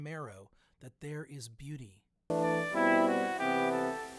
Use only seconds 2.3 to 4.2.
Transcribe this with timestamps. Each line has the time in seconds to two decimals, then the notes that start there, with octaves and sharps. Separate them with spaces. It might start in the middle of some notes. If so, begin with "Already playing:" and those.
Already playing: E3 A3 D4
2.42 D5
2.74 B2 G3 C4 E4
3.07 F#4
3.38 C3 E3 B3 G4
3.72 A4